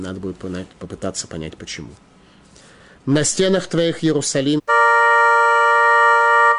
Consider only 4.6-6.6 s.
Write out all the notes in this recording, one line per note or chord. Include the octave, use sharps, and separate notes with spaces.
A#4 D5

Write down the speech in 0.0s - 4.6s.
Надо будет попытаться понять, почему. На стенах твоих, Иерусалим,